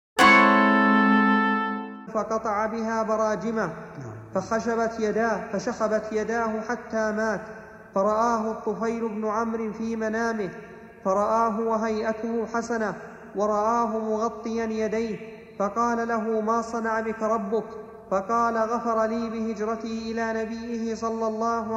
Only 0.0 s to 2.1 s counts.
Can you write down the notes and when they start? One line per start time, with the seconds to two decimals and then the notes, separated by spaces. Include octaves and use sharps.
0.19 G#3 C4 E4 A4 C5 C#5 F#5 C#6